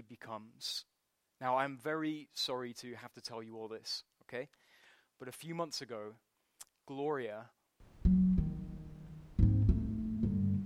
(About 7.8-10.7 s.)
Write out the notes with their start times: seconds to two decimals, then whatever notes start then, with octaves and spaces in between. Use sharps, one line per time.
8.05 F#3
8.38 D#3
9.39 G#2 C4
9.69 A3
10.23 G2 D3